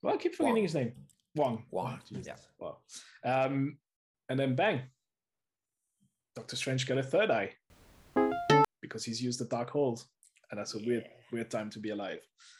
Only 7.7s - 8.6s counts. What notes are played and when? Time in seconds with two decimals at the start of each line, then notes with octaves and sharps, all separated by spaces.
8.16 C4 E4 G#4
8.32 F5
8.50 D3 C#4 A4